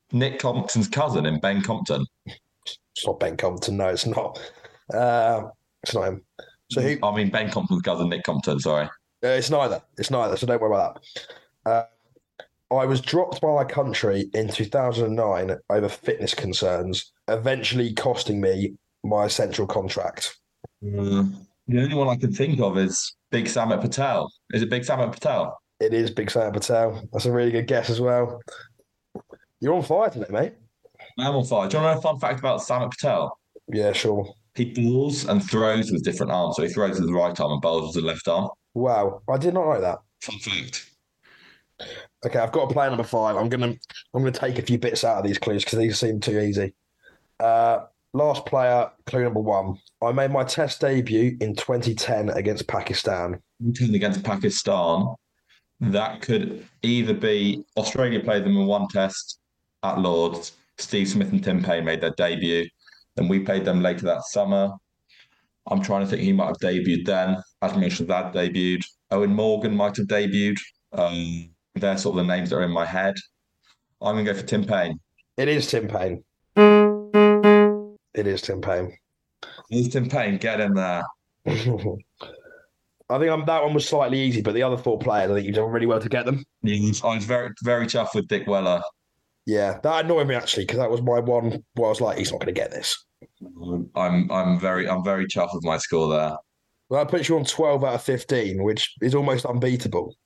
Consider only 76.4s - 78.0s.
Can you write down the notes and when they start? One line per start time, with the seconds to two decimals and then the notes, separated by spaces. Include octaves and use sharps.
76.57 G#3
77.14 G#3
77.43 G#3